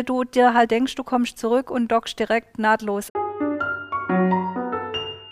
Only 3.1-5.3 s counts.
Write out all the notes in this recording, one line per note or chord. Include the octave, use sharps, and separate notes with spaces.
G#4
D4
F6
C#6
F#3
A#5
B3
A4
F7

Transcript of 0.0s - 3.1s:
du dir halt denkst, du kommst zurück und dockst direkt nahtlos